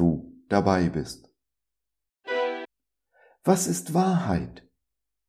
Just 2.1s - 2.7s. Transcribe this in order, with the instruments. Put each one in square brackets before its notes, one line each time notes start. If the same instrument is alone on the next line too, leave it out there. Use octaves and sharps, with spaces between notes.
[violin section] B3 E4 G4 B4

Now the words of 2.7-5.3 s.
Was ist Wahrheit?